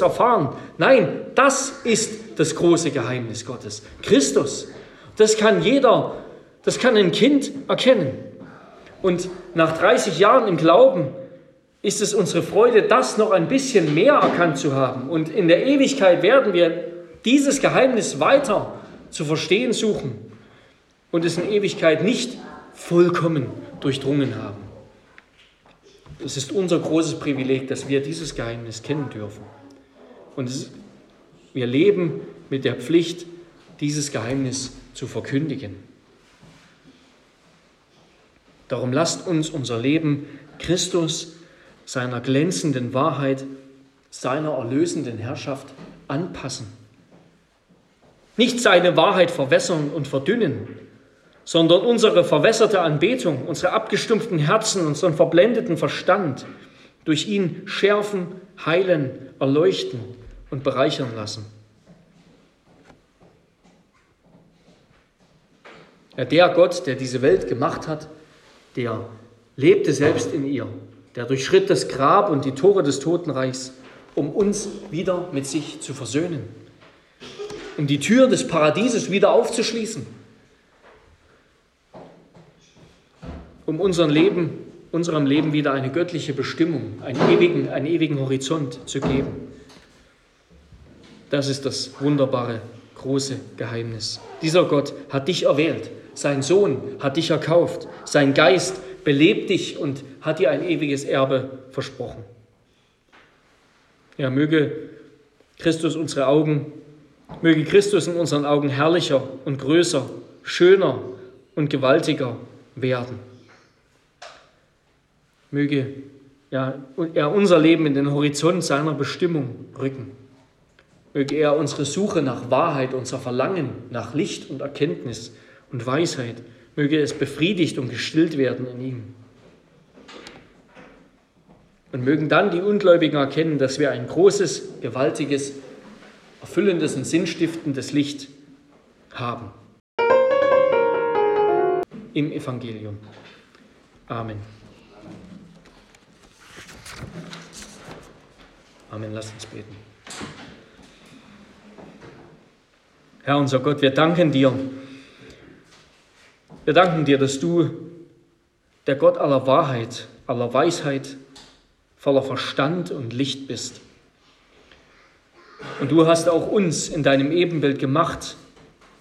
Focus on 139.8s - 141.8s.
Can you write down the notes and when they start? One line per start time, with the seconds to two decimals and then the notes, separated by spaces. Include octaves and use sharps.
139.99 A#4
140.10 C5
140.31 C#5
140.42 C#5
140.51 C5
140.72 A#4
140.94 A#4
141.15 G#4
141.36 G#4
141.48 F4
141.58 F#4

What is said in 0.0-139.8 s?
erfahren. Nein, das ist das große Geheimnis Gottes. Christus. Das kann jeder, das kann ein Kind erkennen. Und nach 30 Jahren im Glauben ist es unsere Freude, das noch ein bisschen mehr erkannt zu haben. Und in der Ewigkeit werden wir dieses Geheimnis weiter zu verstehen suchen und es in Ewigkeit nicht vollkommen durchdrungen haben. Es ist unser großes Privileg, dass wir dieses Geheimnis kennen dürfen. Und ist, wir leben mit der Pflicht, dieses Geheimnis zu verkündigen. Darum lasst uns unser Leben Christus seiner glänzenden Wahrheit, seiner erlösenden Herrschaft anpassen. Nicht seine Wahrheit verwässern und verdünnen, sondern unsere verwässerte Anbetung, unsere abgestumpften Herzen, unseren verblendeten Verstand durch ihn schärfen, heilen, erleuchten und bereichern lassen. Der Gott, der diese Welt gemacht hat, der lebte selbst in ihr der durchschritt das Grab und die Tore des Totenreichs, um uns wieder mit sich zu versöhnen, um die Tür des Paradieses wieder aufzuschließen, um unserem Leben, unserem Leben wieder eine göttliche Bestimmung, einen ewigen, einen ewigen Horizont zu geben. Das ist das wunderbare, große Geheimnis. Dieser Gott hat dich erwählt, sein Sohn hat dich erkauft, sein Geist belebt dich und hat dir ein ewiges Erbe versprochen. Ja, möge Christus unsere Augen, möge Christus in unseren Augen herrlicher und größer, schöner und gewaltiger werden. Möge ja, er unser Leben in den Horizont seiner Bestimmung rücken. Möge er unsere Suche nach Wahrheit, unser Verlangen nach Licht und Erkenntnis und Weisheit, möge es befriedigt und gestillt werden in ihm. Und mögen dann die Ungläubigen erkennen, dass wir ein großes, gewaltiges, erfüllendes und sinnstiftendes Licht haben